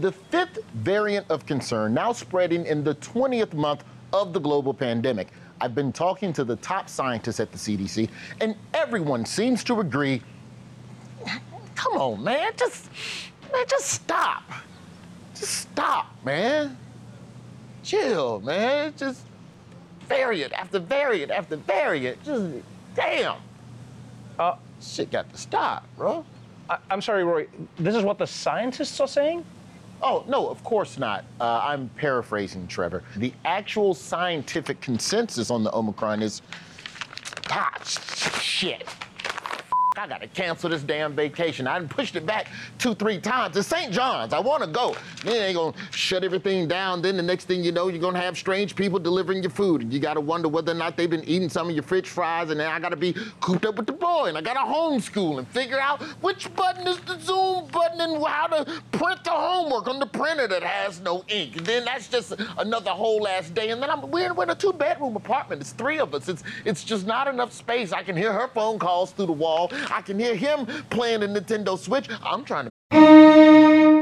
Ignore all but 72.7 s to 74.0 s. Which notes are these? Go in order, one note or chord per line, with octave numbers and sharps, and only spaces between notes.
D#4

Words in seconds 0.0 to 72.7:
the fifth variant of concern, now spreading in the 20th month of the global pandemic. I've been talking to the top scientists at the CDC, and everyone seems to agree. Come on, man, just man, just stop. Just stop, man. Chill, man. Just variant after variant after variant. Just damn. Uh, Shit got to stop, bro. I- I'm sorry, Roy. This is what the scientists are saying? Oh, no, of course not. Uh, I'm paraphrasing, Trevor. The actual scientific consensus on the Omicron is ah, shit. I gotta cancel this damn vacation. I pushed it back two, three times. It's St. John's. I wanna go. Then they gonna shut everything down. Then the next thing you know, you're gonna have strange people delivering your food. And you gotta wonder whether or not they've been eating some of your french fries. And then I gotta be cooped up with the boy. And I gotta homeschool and figure out which button is the Zoom button and how to print the homework on the printer that has no ink. And then that's just another whole ass day. And then I'm, we're, we're in a two bedroom apartment. It's three of us. It's, it's just not enough space. I can hear her phone calls through the wall. I can hear him playing the Nintendo Switch. I'm trying to